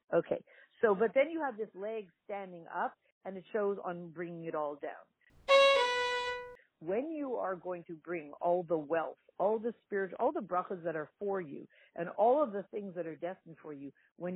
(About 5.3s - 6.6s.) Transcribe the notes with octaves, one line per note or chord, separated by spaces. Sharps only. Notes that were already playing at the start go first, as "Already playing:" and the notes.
C#5
B4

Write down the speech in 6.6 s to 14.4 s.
When you are going to bring all the wealth, all the spirit, all the brachas that are for you, and all of the things that are destined for you, when